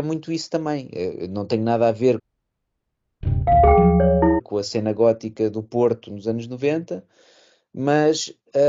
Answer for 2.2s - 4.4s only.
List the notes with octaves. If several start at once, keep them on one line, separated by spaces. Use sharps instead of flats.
D#1 G2 C3
A1 D2 F5
C#2 G#4 G5
D#2 F3 F#3
C#5
E4